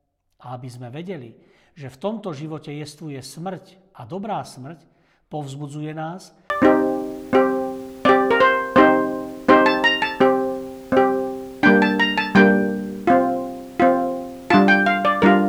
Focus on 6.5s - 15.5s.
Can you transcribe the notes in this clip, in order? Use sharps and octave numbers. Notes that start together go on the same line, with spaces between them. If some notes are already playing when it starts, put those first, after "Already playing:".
Already playing: D5
C4 D#4 G4
C4 G4
C4 G4 D5
A#4
C5
C4 D#4 G4 C5
C4 D#4 G4 C5
A5
A#5
A5
C4 G4
C4 G4
G3 A#3 D4 G5
A5
A#5
A5
G3 A#3 D4 G5
C4 F4
C4 F4
G3 D4 F4 A5
G5
F5
D5
G3 D4 F4 A#4